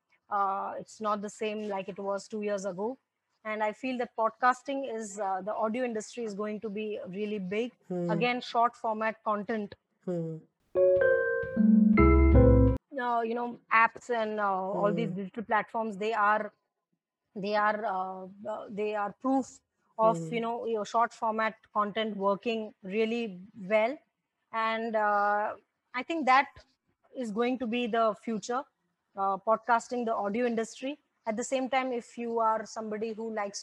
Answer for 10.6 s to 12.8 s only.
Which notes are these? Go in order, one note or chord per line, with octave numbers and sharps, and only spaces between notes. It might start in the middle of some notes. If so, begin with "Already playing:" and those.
F#4 C#5
A#4 C5 G6
G3 A3
C#2 C3 E4 G#4 E6 C7
B1 A2 C3 C4 B4 C5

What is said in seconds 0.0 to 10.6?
Uh, it's not the same like it was two years ago, and I feel that podcasting is uh, the audio industry is going to be really big. Hmm. Again, short format content Hmm.